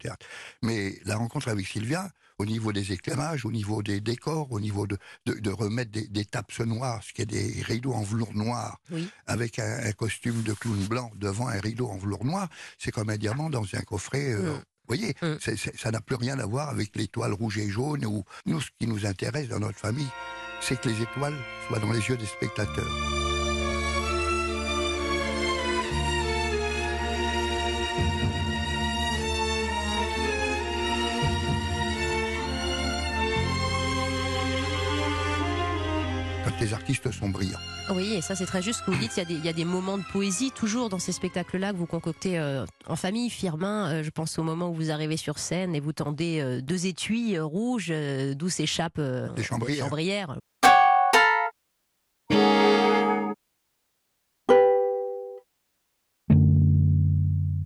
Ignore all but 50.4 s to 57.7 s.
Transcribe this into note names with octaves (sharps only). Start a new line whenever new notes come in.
C#5 F#5 G5 D6
A4 F5 A#5 B5
G#3 A#3 C#4 D#4 G#4 A4 F#5 A#5
G4 B4
F#2 D3 A3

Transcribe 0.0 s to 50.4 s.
théâtre. Mais la rencontre avec Sylvia, au niveau des éclairages, au niveau des décors, au niveau de, de, de remettre des, des tapes noires, ce qui est des rideaux en velours noir, Oui. avec un, un costume de clown blanc devant un rideau en velours noir, c'est comme un diamant dans un coffret. euh, Mm. Vous voyez, Mm. ça n'a plus rien à voir avec l'étoile rouge et jaune. Ou nous, ce qui nous intéresse dans notre famille, c'est que les étoiles soient dans les yeux des spectateurs. Quand les artistes sont brillants. Oui, et ça c'est très juste ce que vous dites. Il y, a des, il y a des moments de poésie toujours dans ces spectacles-là que vous concoctez euh, en famille. Firmin, euh, je pense au moment où vous arrivez sur scène et vous tendez euh, deux étuis euh, rouges euh, d'où s'échappent euh, Des chambrières.